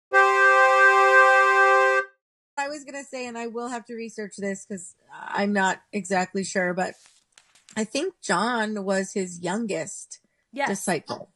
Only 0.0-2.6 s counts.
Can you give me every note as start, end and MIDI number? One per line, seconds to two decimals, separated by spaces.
0.13 1.99 67
0.13 1.99 72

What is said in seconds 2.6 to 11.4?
I was gonna say, and I will have to research this because I'm not exactly sure, but I think John was his youngest Yes, disciple,